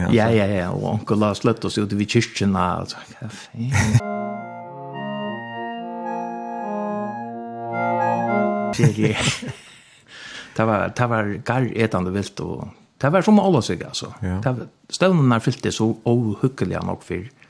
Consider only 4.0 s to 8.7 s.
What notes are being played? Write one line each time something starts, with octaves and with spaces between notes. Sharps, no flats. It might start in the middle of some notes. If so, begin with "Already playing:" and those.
Already playing: G#3 F5
A#2
F3
C#3
G#3 A#5
A#2
A#3
F3
A#3 G#5
F3
G#3
A#2
A#3
A#2
F3 F5
A#2 G#5
G#3 F5
A#2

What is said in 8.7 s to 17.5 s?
skjer det? Det var, det var garretende vilt, og det var som alla sig seg, altså. Ja. Støvnene er fyllt det så ohyggelige nok for,